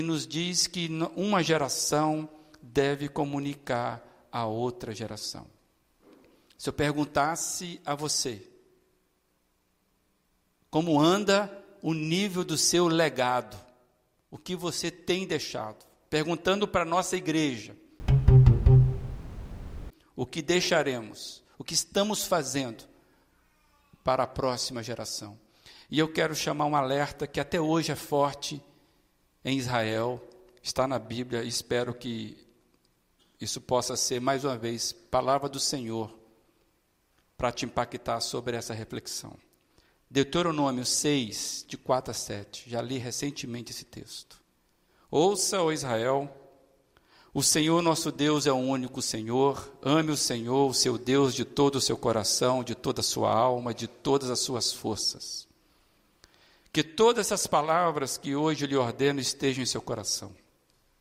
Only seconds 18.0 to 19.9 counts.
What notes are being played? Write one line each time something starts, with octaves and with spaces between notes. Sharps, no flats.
C#3
C3
A#2
C3